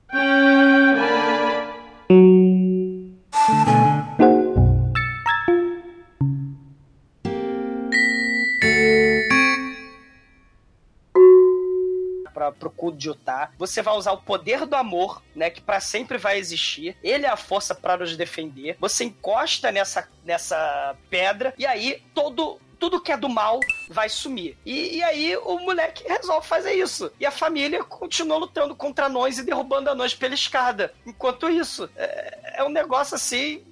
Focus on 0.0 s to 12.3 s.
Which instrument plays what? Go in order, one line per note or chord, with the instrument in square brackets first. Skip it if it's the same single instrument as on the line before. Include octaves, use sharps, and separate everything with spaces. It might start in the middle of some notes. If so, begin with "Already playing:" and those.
[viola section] C#4 G5
D3 A#3 D5 G#5 A5 B5
[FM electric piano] F#3
[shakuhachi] A5
[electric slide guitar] D3 A3
[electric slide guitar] B2 D3 A3 [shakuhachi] G#5
[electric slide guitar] D3
[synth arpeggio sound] A#3 D#4 F#4 G#4 C5 F#5
B1 F#2 B2
E6 A6 C#7
A#5 E6 G#6 A6
F4
C#3
[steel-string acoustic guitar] A#3 C4 G4
[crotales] A#6 B6
[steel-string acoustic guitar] D2 A3 F#4 [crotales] A6 C#7
[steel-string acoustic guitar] C4 [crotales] C#6 G#6 D7
[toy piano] F#4